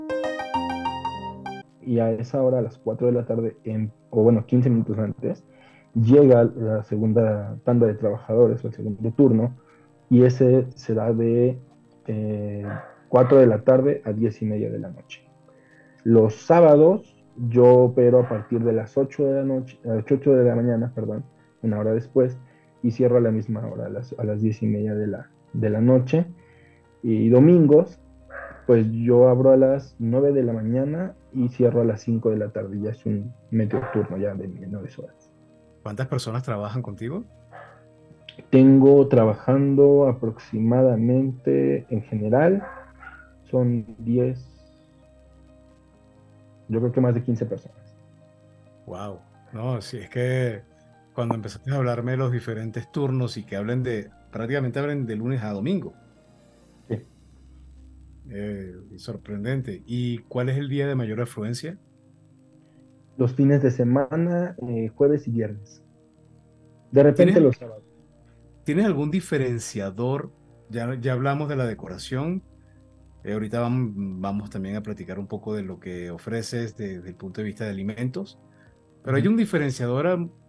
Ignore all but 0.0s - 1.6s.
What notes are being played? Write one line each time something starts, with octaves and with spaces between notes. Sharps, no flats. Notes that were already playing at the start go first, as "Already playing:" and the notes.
Already playing: D#4
C5
C4 D#5
G5
F2 A#5
G5
C3 A#5
A#5
G3
G4 G5